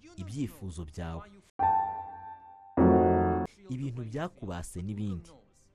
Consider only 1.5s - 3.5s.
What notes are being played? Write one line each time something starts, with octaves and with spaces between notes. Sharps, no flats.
G5 A5
F2 D#3 F#3 A3